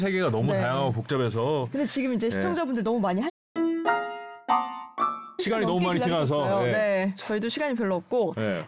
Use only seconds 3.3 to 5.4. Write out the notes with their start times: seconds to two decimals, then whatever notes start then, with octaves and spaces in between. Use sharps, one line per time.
3.56 E4
3.85 G#4 F5 A#5 F6
4.49 F#5 A5 A#5 C6 D6 D#6
4.98 C#6 D6 E6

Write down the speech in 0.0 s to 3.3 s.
세계가 너무 네. 다양하고 복잡해서. 근데 지금 이제 시청자분들 너무 많이 한